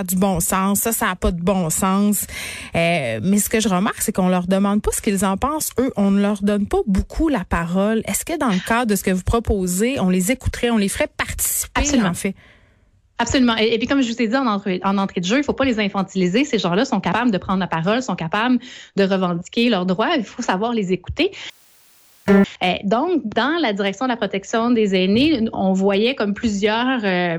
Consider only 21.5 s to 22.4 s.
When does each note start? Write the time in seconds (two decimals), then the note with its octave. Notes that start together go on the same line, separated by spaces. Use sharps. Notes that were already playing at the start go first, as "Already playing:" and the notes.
22.28 G3 G#3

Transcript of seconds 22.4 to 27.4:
Euh, donc, dans la direction de la protection des aînés, on voyait comme plusieurs, euh,